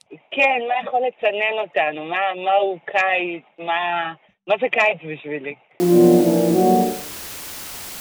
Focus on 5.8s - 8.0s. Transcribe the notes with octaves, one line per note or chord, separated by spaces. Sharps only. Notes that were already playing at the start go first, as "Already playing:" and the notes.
Already playing: F3 F4
C3 D#3 F#3 B3 D4
A#2 E3 F3 A#3 D4 E4
D3 F#3 G3 A#3 F#4